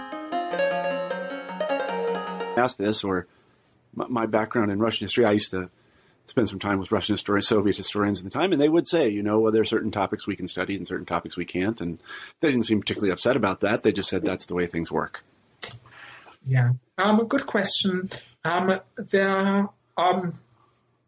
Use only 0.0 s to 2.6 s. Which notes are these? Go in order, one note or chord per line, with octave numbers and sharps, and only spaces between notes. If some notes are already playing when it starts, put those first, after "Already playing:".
Already playing: C4 G#4
D#4
C4 F4
F3 C5
C#5
F3
C#5
C4
F#3 C5
C#4
F#3
D#5
C#4 C#5
C5
F#3 A#4
F#3
G#4
F#3
A#4